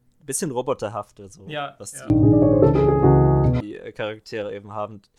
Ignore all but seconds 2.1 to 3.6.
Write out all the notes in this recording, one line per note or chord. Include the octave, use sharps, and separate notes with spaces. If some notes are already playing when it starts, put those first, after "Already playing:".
Already playing: A#1 G#2 D#3
A#1 G#2 D#3 G#4
D5
C#5
C5
C#2 C#3 E3 A4
G#4
G#4
C#2 C#3 E3 F#4
B2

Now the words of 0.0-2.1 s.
bisschen roboterhafte, so, ja, was ja.